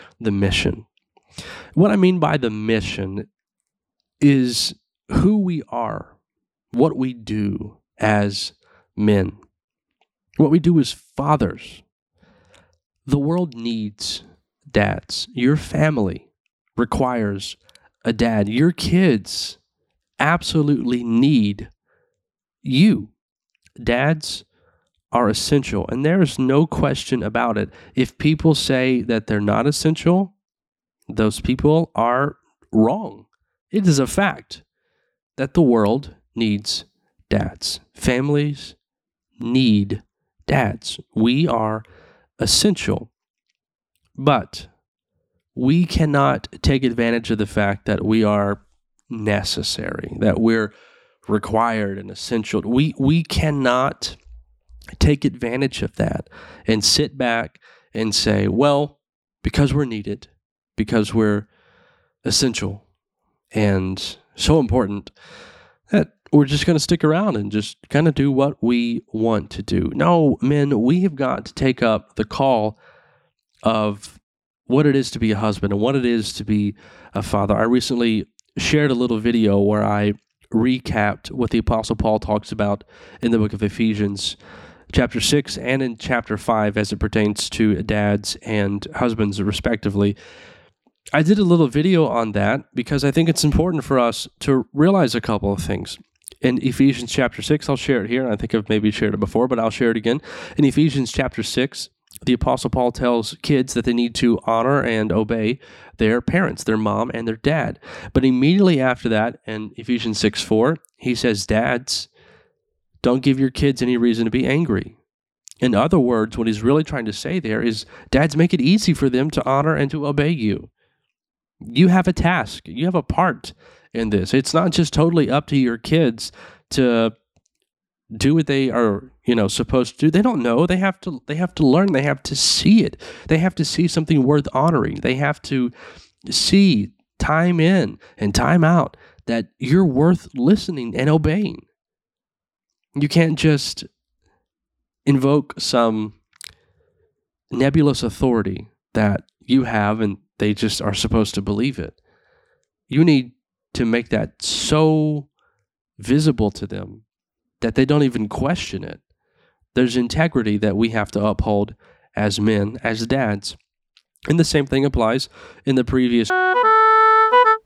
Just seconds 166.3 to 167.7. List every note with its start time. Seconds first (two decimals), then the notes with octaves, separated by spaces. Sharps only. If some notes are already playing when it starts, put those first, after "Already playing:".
Already playing: F#4
166.55 B4
166.64 A4
167.33 B4
167.45 A4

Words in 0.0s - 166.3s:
the mission. What I mean by the mission is who we are, what we do as men, what we do as fathers. The world needs dads. Your family requires a dad. Your kids absolutely need you dads are essential, and there is no question about it. If people say that they're not essential, those people are wrong. It is a fact that the world needs dads. Families need dads. We are essential. But we cannot take advantage of the fact that we are necessary, that we're required and essential. We we cannot take advantage of that and sit back and say, well, because we're needed, because we're essential and so important that we're just going to stick around and just kind of do what we want to do. No, men, we have got to take up the call of what it is to be a husband and what it is to be a father. I recently shared a little video where I recapped what the Apostle Paul talks about in the book of Ephesians, chapter 6, and in chapter 5 as it pertains to dads and husbands, respectively. I did a little video on that because I think it's important for us to realize a couple of things. In Ephesians chapter 6, I'll share it here. I think I've maybe shared it before, but I'll share it again. In Ephesians chapter 6, the Apostle Paul tells kids that they need to honor and obey their parents, their mom and their dad. But immediately after that, in Ephesians 6 4, he says, Dads, don't give your kids any reason to be angry. In other words, what he's really trying to say there is, Dads, make it easy for them to honor and to obey you. You have a task, you have a part in this. It's not just totally up to your kids to do what they are you know supposed to do. They don't know. They have to they have to learn. They have to see it. They have to see something worth honoring. They have to see time in and time out that you're worth listening and obeying. You can't just invoke some nebulous authority that you have and they just are supposed to believe it. You need to make that so visible to them that they don't even question it. There's integrity that we have to uphold as men, as dads. And the same thing applies in the previous